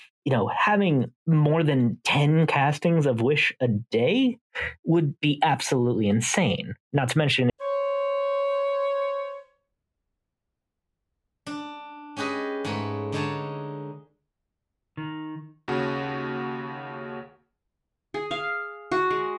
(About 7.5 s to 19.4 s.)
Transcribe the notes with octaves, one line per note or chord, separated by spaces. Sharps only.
C5 C#5
D4
C#4 G4 G#4 B4 D#5
G#2 A3 G#4 B4 C#5
D3 G#3 D#4 C#5 G#5 A5
D#3
D#2 C#3 F#4
G#4
F5
F#4
G#3